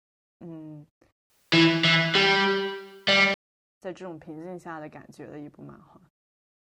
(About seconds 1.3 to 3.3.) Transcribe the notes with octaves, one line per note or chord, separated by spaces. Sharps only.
E3
E3
G3
G3